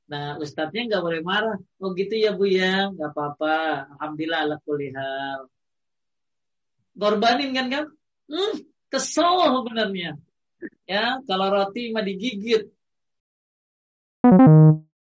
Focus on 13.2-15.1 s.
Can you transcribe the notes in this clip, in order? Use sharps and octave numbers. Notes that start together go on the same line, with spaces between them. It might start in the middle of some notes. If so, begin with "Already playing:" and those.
B3
F#3
C4
D#3